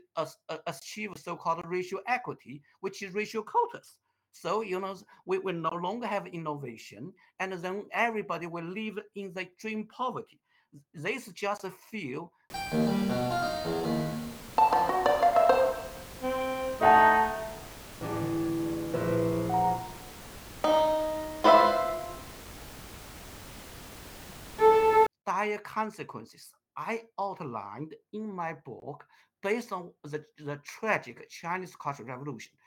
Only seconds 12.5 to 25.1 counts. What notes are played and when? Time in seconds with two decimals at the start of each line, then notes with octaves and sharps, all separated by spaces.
12.54 G5
12.72 D#2
12.87 G3
13.10 B2
13.30 F4
13.42 D#4
13.65 E2
13.84 D#2
14.58 A5
14.73 F3
14.89 F#4
15.06 D5
15.22 F5
15.36 E5
15.49 C5
16.23 C4
16.81 A3 D#4 E5 F#5 A5
18.01 A1 D4 G#4
18.22 D3
18.93 A#1 E4 B4 C5 E5 C6
19.50 F#5 A#5
20.64 D#4
21.44 F4 B4 C5 D#5 E5
24.60 A4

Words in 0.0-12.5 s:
uh, achieve so-called racial equity, which is racial quotas. So, you know, we will no longer have innovation, and then everybody will live in the extreme poverty. This just a few